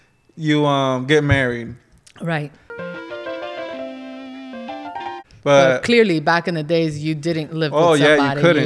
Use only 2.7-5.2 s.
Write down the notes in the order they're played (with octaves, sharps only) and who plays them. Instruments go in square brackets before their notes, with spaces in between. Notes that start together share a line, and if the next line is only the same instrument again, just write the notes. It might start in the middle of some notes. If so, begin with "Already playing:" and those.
Already playing: [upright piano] A#4
[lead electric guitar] F3 [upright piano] C5
[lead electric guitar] E4 [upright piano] A#4
[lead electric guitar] F4 [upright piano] A#4 D5
[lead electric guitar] E4 [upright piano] C5 E5
[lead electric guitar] F4 [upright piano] D5 F5
[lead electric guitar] E4 [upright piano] C5 E5
[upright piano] C5 E5
[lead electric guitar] C4
[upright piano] C5 E5
[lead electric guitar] A#3 [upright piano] C5
[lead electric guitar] D4 [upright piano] E5 G5
[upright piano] F5 A5
G5 A#5
[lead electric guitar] F4
[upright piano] G5 A#5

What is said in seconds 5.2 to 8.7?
but, but clearly back in the days you didn't live oh with yeah you couldn't